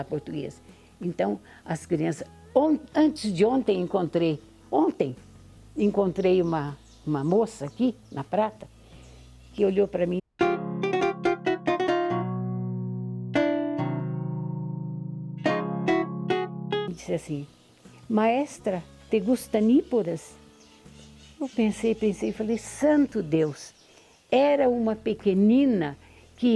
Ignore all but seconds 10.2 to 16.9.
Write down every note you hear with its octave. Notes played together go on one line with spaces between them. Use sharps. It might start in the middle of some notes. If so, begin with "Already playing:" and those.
C#3 F3 G#3 F4 G4
G4
F#4
F4 G4
F4 G4
E4 F#4
D#4 F4
F#4
D#4 F4
B2 F#3
D4 E4
C3 D#3 F#3
C#3 F3 G#3 D#4 F4
E4 F#4
F#4 G#4
G#4